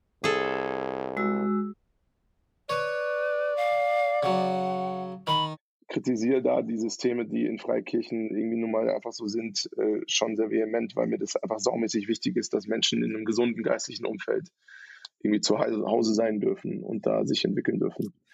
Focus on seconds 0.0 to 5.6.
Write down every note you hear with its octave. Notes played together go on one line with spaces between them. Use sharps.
C2 G#4 A4
G#3 F#4 E6
B4 C#5 D5
F5
C#3 F#3 F#5
D#3 B5